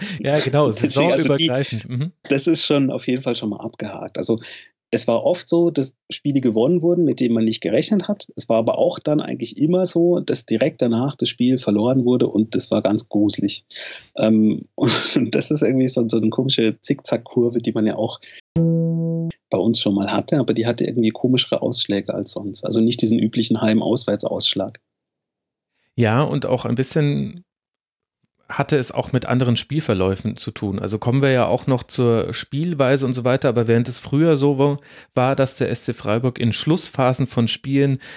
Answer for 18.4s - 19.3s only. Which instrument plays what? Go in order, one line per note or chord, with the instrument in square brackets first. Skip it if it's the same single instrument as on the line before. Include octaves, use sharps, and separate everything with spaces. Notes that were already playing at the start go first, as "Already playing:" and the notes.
[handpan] E3